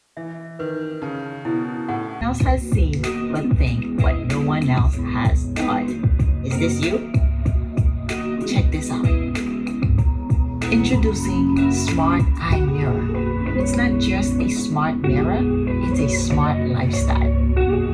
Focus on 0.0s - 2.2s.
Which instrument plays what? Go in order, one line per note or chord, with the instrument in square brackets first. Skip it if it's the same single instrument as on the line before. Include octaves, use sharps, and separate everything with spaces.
[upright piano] E3 [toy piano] E5
[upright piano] D#3 [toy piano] B4
[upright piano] C#3 [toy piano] A5
[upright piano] B2 [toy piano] E4
[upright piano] A2 [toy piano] F#5